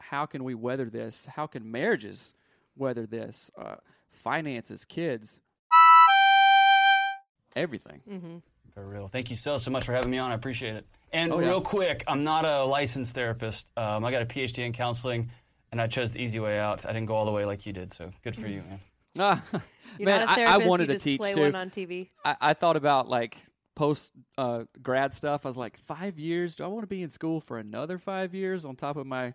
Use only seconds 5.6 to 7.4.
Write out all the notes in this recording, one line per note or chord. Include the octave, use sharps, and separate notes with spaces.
B5 E6
G5